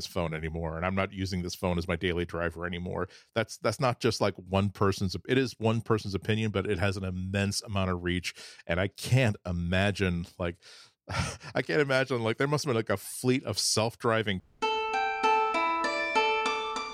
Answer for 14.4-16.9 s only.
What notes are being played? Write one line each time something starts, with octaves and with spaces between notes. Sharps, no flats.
A4
G5
A4
E4
D5
A4
D6
D6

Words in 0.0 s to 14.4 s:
this phone anymore, and I'm not using this phone as my daily driver anymore. That's that's not just like one person's. It is one person's opinion, but it has an immense amount of reach, and I can't imagine like. I can't imagine like there must have been like a fleet of self-driving